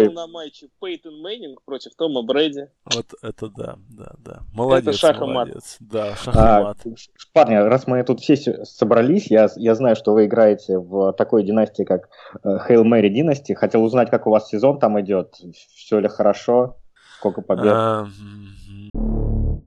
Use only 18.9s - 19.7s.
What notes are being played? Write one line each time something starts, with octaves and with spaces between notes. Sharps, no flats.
D1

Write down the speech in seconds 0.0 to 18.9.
я был на матче Пейтон Мэннинг против Тома Брэди. Вот это да, да, да. Молодец, это молодец. Да, а, Парни, раз мы тут все собрались, я, я знаю, что вы играете в такой династии, как Hail Mary Dynasty. Хотел узнать, как у вас сезон там идет. Все ли хорошо? Сколько побед? А,